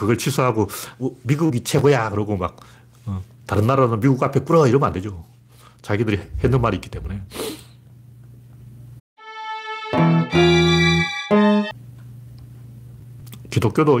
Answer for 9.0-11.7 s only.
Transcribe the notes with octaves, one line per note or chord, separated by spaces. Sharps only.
A4
B2 E3
E2 F4 G#5 D6 B6
G#3 D#5 A5